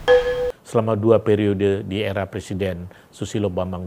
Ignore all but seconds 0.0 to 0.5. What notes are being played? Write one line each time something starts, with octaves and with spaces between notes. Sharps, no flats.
B4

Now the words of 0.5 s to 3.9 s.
selama dua periode di era Presiden Susilo Bambang